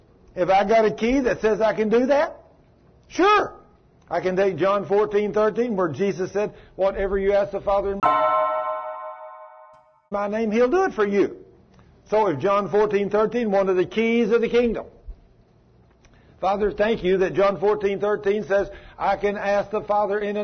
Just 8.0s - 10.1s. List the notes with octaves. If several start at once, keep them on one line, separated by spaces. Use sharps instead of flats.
D#5 F#5 A5 A#5 C6 E6